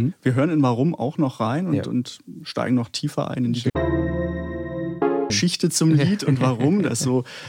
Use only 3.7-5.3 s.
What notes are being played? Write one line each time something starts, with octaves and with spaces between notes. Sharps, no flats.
D#2 C#3 F3 E4 C5 A#6
C#4 F4 G#4 A4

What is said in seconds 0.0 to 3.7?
Wir hören in Warum auch noch rein und, Ja. und steigen noch tiefer ein in die Schön.